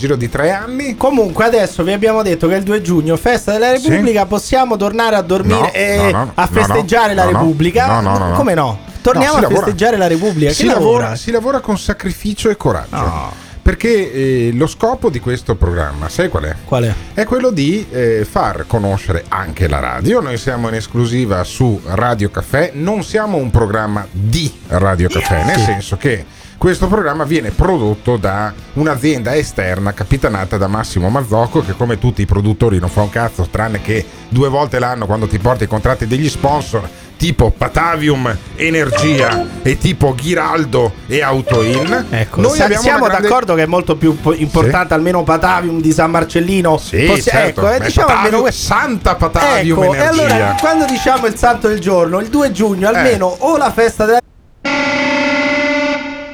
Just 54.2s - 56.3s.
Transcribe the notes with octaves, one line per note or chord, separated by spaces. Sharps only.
C#4 D4